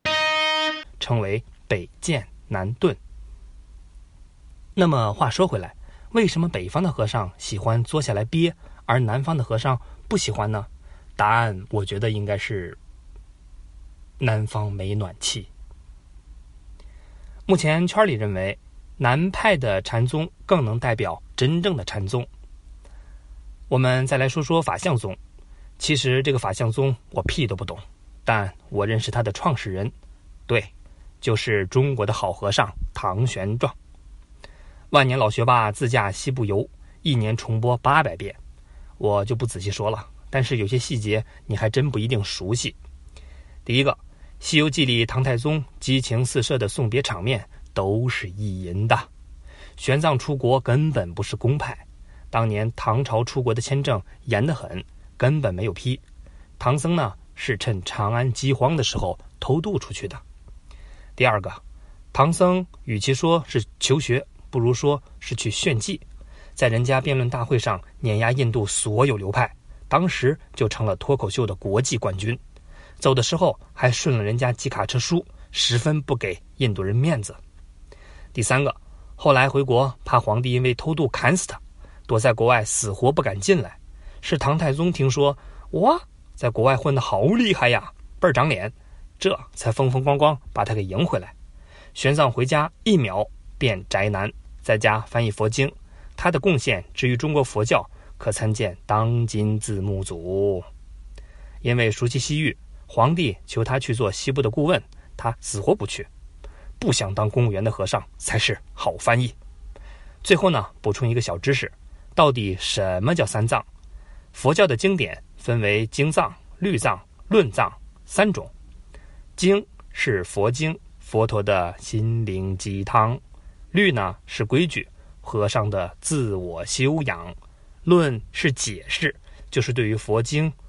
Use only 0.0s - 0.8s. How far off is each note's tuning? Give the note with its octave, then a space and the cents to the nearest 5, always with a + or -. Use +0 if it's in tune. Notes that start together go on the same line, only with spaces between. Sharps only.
D#4 +0 D#5 +0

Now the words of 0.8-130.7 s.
称为北渐南顿。那么话说回来，为什么北方的和尚喜欢坐下来憋，而南方的和尚不喜欢呢？答案我觉得应该是南方没暖气。目前圈里认为，南派的禅宗更能代表真正的禅宗。我们再来说说法相宗。其实这个法相宗我屁都不懂，但我认识他的创始人，对，就是中国的好和尚唐玄奘。万年老学霸自驾西部游，一年重播八百遍，我就不仔细说了。但是有些细节你还真不一定熟悉。第一个。《西游记》里，唐太宗激情四射的送别场面都是意淫的。玄奘出国根本不是公派，当年唐朝出国的签证严得很，根本没有批。唐僧呢是趁长安饥荒的时候偷渡出去的。第二个，唐僧与其说是求学，不如说是去炫技，在人家辩论大会上碾压印度所有流派，当时就成了脱口秀的国际冠军。走的时候还顺了人家几卡车书，十分不给印度人面子。第三个，后来回国怕皇帝因为偷渡砍死他。躲在国外，死活不敢进来。是唐太宗听说哇，在国外混得好厉害呀，倍儿长脸，这才风风光光把他给迎回来。玄奘回家一秒变宅男，在家翻译佛经。他的贡献至于中国佛教，可参见当今字幕组。因为熟悉西域，皇帝求他去做西部的顾问，他死活不去，不想当公务员的和尚才是好翻译。最后呢，补充一个小知识。到底什么叫三藏？佛教的经典分为经藏、律藏、论藏三种。经是佛经，佛陀的心灵鸡汤；律呢是规矩，和尚的自我修养；论是解释，就是对于佛经，